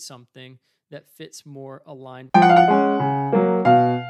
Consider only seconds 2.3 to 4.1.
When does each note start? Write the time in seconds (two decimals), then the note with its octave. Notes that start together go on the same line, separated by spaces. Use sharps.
2.34 F3 G5
2.42 F#5
2.49 F5
2.56 F#5
2.68 G#3 C#4
3.00 C#3
3.32 F#3 A#3
3.65 B2 F5